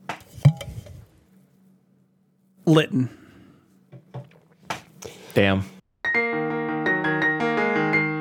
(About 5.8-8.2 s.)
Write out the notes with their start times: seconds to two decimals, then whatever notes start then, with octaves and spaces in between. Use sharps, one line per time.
6.05 A#6
6.14 A#3 C7
6.33 D#3
6.50 A#3
6.68 D#3
6.86 F#3 A#6
7.04 D#3 G#6
7.21 D#3 A#6
7.40 A#3
7.57 G#3
7.76 D#3
7.93 D#3 C7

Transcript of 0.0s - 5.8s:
Litten. Damn.